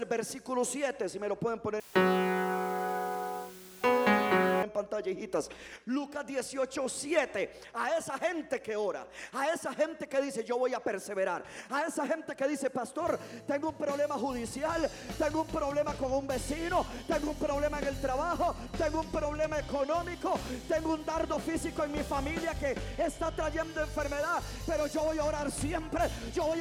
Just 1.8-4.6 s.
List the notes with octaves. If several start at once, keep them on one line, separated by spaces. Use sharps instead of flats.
F#3 C#4 G#4 B4 F#5
B3 C#4 G#4 C#5 F#5
G#3
F#3